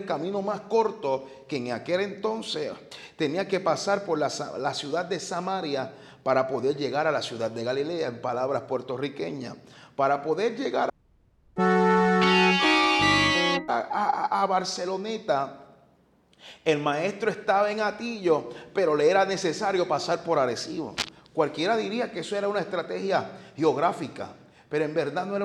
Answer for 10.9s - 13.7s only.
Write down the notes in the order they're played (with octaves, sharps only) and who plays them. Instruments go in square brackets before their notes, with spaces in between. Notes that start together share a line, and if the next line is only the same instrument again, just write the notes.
[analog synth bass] F#3 [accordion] F#4 A4
[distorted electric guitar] C#4
[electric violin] D#4 F#4 [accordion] D6
[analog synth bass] G1 [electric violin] D#4 B6
[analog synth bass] F3